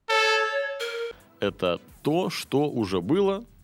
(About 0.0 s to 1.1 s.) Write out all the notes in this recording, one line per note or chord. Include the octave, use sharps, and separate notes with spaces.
A4 C#5
A#4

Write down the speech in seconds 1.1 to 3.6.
это то, что уже было,